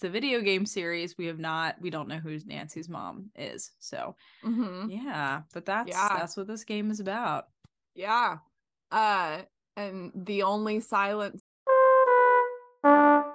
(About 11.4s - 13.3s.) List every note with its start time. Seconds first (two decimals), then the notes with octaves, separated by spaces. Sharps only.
11.68 C5
12.06 B4
12.84 D4